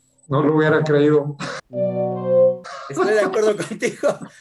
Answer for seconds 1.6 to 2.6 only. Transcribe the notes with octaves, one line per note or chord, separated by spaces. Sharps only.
B2 F#3 D5
C5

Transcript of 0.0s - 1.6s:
No lo hubiera creído.